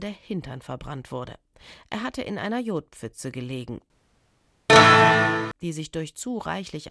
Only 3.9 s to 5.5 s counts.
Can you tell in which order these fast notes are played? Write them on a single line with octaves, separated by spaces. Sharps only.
A3 E3 A2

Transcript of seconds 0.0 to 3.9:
der Hintern verbrannt wurde. Er hatte in einer Jodpfütze gelegen,